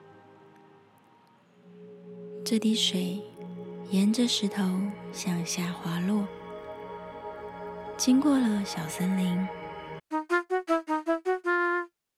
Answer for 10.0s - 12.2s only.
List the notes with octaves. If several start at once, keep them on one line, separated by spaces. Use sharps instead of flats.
D#4
F4
F#4
E4
D#4
E4
F#4
F4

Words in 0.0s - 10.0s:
这滴水沿着石头向下滑落，经过了小森林，